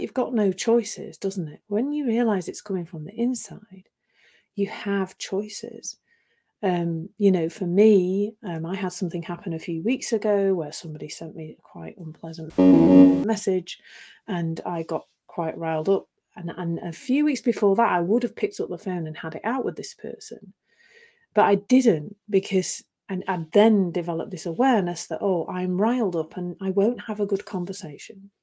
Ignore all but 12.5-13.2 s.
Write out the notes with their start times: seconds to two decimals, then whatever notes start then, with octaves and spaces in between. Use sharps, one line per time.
12.58 F#2
12.72 E2
12.87 F#2